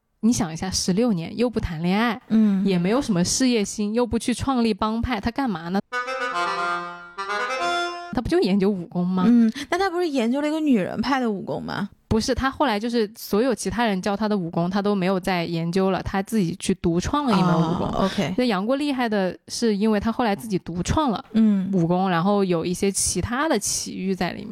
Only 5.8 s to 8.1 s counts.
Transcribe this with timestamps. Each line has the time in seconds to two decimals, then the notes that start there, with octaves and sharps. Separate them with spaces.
5.93 B3
6.07 C4
6.20 B3
6.34 F3
6.46 G3
6.57 F3
7.18 G3
7.29 G#3
7.39 B3
7.49 C4
7.60 F4